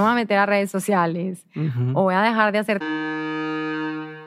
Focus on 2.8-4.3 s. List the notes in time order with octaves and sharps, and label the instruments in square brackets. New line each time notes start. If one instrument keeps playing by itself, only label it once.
[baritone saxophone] D#3